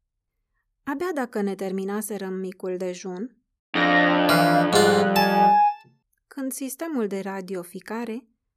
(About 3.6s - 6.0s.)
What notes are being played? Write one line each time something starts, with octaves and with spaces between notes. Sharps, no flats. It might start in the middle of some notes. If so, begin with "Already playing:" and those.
F2 D4 A#6
E3 F5
G#2 G3 F4 F#6
G#5 A5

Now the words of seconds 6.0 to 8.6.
când sistemul de radioficare